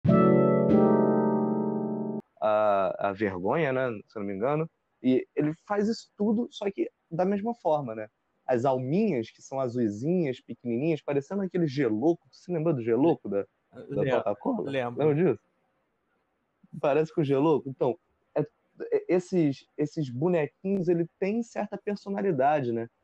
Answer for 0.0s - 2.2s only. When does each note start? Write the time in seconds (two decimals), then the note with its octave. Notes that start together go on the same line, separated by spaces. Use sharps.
0.05 C#3 E3 F#3 A3 D5 E5
0.69 G#3 A3 D#4 G4